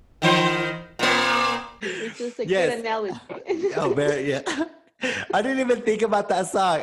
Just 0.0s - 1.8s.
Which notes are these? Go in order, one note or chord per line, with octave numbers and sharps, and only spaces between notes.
D#3 E3 C5
A#2 A#3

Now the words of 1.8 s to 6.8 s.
It's just a Yes. good analogy. Oh, very yeah. I didn't even think about that song.